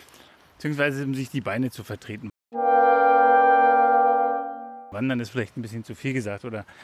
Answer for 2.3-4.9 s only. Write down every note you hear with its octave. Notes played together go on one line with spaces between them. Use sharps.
A#3 C#4 B4 D5 F5 G5